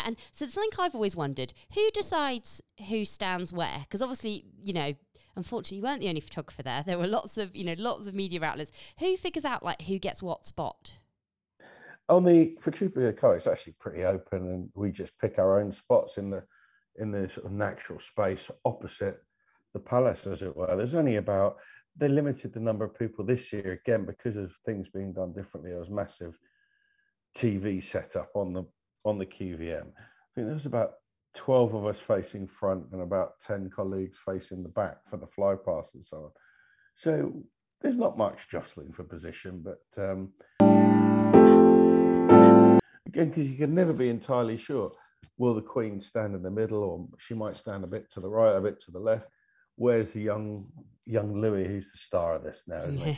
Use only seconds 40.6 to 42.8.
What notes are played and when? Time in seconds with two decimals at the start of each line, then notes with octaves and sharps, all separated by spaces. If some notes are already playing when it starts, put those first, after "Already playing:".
Already playing: A2 G3 D4
41.33 F3 A3 C4 G4
42.29 A2 G3 C4 F4 A4